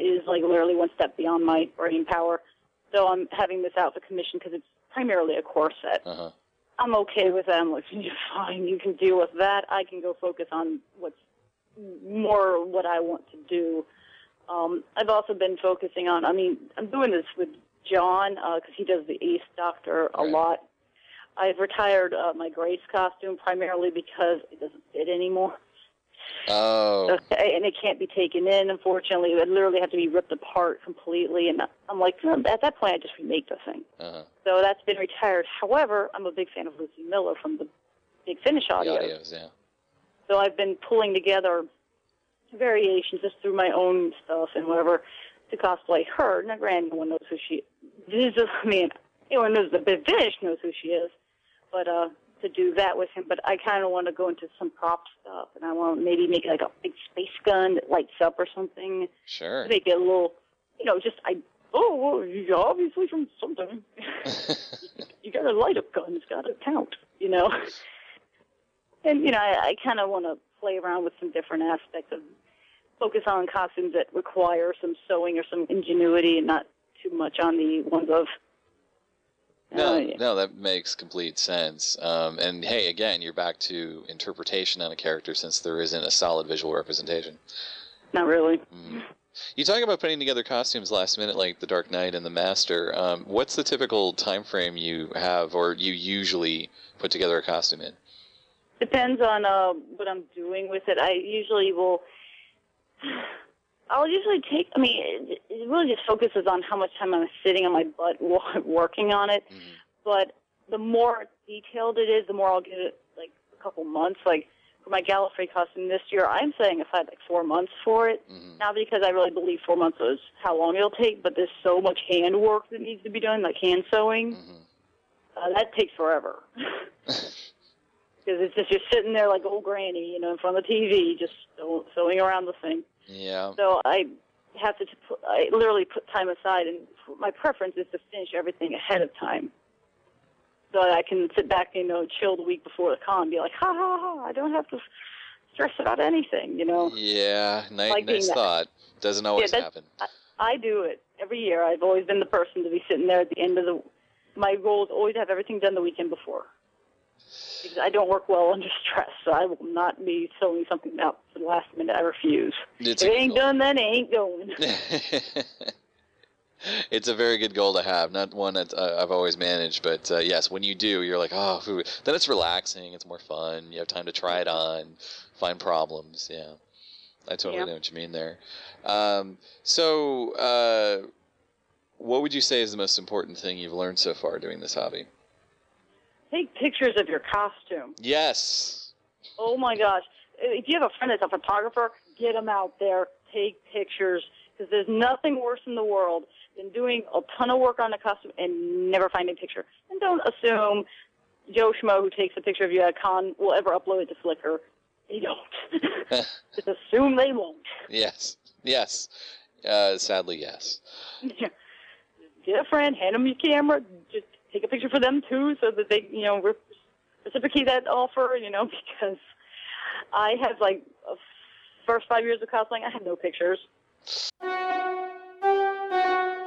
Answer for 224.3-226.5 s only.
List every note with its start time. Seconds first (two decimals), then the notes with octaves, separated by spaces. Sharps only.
224.44 F#4
225.42 G4
225.92 F#4